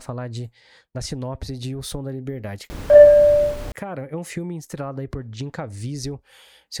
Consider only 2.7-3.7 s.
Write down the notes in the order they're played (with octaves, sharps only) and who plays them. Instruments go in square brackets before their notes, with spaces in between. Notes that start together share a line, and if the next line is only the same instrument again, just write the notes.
[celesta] D5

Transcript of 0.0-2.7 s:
falar de na sinopse de O Som da Liberdade.